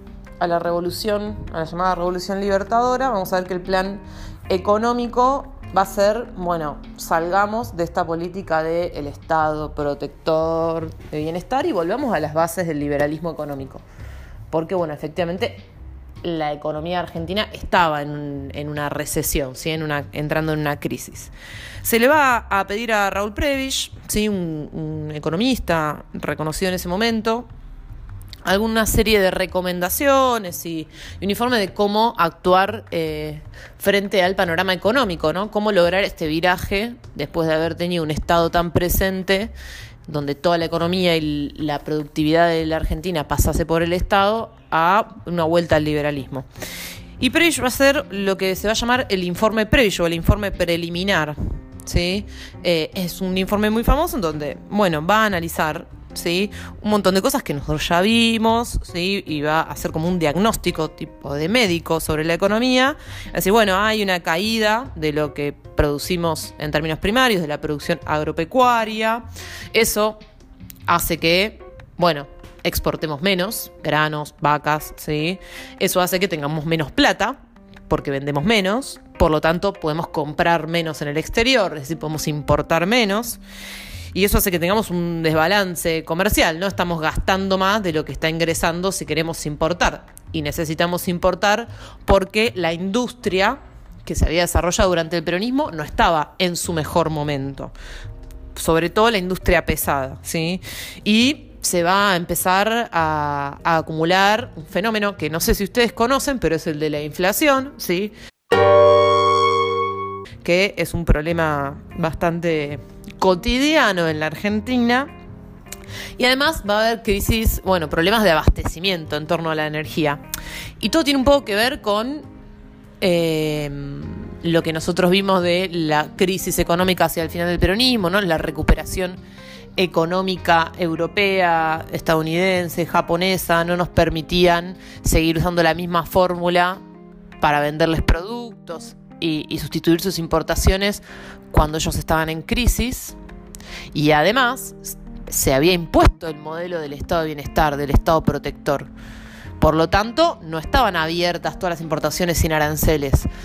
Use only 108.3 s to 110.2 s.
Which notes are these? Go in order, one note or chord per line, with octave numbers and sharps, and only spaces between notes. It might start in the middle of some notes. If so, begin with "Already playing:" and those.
G2 A#4 G5 C#6